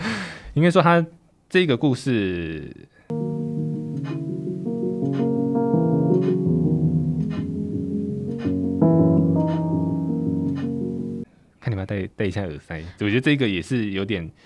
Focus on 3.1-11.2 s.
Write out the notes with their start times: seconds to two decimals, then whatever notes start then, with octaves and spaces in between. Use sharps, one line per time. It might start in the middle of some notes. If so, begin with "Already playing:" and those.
Already playing: D#3 A#3
3.20 F#3
3.38 A#3
3.57 D#3
3.74 D#3
3.93 C#3
4.11 E4
4.29 F#3
4.47 F#3
4.65 A#3
4.82 F#3
5.02 C#3
5.19 A#3
5.37 C#3
5.55 A#3
5.73 E3
5.92 C#3
6.10 F#3
6.28 F#3
6.46 E2
6.64 D#3
6.82 E2
7.00 E2
7.18 G#3
7.37 F#2
7.55 G#3
7.73 F#2
7.90 G#3
8.09 C#3
8.28 A#3
8.45 F#2
8.63 A#3
8.82 E3
8.99 F#2
9.18 E3
9.36 D#4
9.54 D#4
9.72 F#2
9.89 F#2
10.08 A#3
10.26 F#2
10.44 C#3
10.62 A#3
10.81 F#3
10.98 A#3